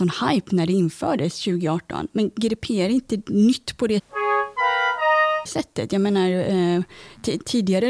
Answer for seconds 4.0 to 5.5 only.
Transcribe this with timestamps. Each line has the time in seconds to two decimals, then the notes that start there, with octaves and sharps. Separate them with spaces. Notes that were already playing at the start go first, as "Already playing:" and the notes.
4.13 G#4 C#5
4.58 A#4 B4 F5 G5 A#5 B5
4.98 D#5 A#5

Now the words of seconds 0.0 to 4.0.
sån hype när det infördes 2018. Men GDPR är inte nytt på det